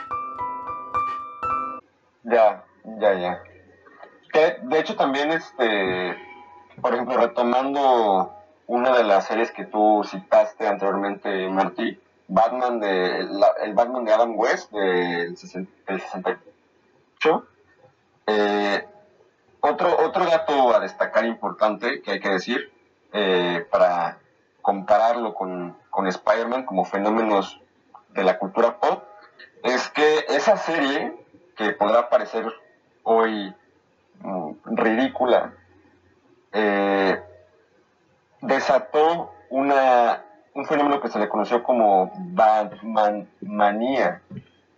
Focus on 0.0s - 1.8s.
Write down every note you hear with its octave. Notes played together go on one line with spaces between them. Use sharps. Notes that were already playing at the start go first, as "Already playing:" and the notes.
Already playing: E6
D6
B5
D6
D6
E6
D6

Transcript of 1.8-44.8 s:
Ya, ya, ya. De hecho también, este, por ejemplo, retomando una de las series que tú citaste anteriormente, Martí, Batman de, la, el Batman de Adam West del de, 60 eh, otro, otro dato a destacar importante que hay que decir eh, para compararlo con, con Spider-Man como fenómenos de la cultura pop es que esa serie que podrá parecer hoy mm, ridícula eh, desató una, un fenómeno que se le conoció como Batman manía